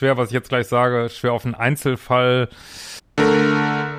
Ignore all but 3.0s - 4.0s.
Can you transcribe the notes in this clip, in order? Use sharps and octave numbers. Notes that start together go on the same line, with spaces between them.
D3 A3 A#4